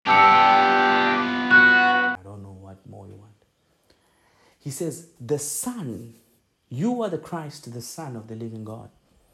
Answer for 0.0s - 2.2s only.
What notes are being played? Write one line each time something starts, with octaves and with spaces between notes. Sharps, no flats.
B3 D4 F4 G4 A5 E6 C#7
F#4 F#6